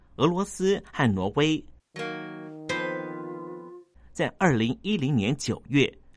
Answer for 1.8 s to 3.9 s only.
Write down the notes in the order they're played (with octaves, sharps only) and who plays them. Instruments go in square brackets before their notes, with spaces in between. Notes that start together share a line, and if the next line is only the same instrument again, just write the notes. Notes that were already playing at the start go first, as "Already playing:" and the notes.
[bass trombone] D#3 [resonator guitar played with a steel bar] F#3 A#3
[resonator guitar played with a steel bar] F2 B3 B4 [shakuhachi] F4 [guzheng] C5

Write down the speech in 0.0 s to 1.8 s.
俄罗斯和挪威